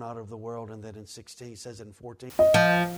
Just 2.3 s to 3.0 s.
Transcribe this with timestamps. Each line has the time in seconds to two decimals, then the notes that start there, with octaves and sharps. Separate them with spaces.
2.39 D#5
2.54 F3